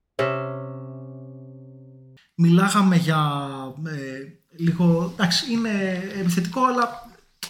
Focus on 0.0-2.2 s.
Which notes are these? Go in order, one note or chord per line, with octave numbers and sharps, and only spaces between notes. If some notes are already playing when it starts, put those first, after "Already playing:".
C3 C#4 E5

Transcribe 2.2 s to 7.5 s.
Μιλάγαμε για ε, λίγο, εντάξει είναι επιθετικό αλλά